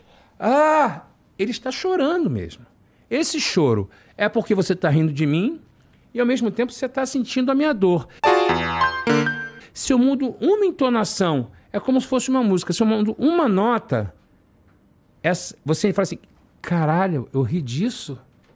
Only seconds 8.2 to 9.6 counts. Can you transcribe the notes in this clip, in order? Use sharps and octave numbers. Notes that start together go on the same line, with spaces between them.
F4 F#4 G#4 D5 A5
E2
C6 G6
D3 A#3
G6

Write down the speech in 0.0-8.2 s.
ah, ele está chorando mesmo. Esse choro é porque você está rindo de mim e ao mesmo tempo você está sentindo a minha dor.